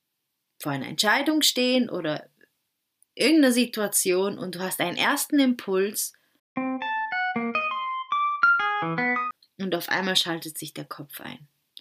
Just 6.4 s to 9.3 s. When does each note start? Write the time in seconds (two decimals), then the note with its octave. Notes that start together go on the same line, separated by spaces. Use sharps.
6.57 C4
6.82 A5
7.12 F#5
7.36 A#3
7.55 D#5
7.71 C6
8.12 D6
8.43 F6
8.60 G#4
8.82 E3
8.98 B3
9.16 D#6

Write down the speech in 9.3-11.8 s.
und auf einmal schaltet sich der Kopf ein.